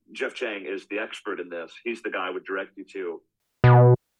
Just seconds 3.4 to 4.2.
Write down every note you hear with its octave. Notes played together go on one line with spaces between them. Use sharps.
B2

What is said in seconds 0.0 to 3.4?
Geoff Chang is the expert in this. He's the guy I would direct you to.